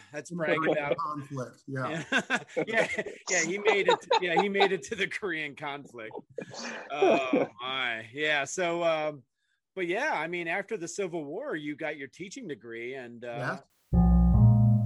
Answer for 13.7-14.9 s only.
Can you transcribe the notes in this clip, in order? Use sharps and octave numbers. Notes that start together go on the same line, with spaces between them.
B1 F3
A#2 G#3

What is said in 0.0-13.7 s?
That's bragging out conflict. Yeah. yeah, yeah. He made it. Yeah, he made it to the Korean conflict. Oh my. Yeah. So, um, but yeah, I mean, after the Civil War, you got your teaching degree, and uh,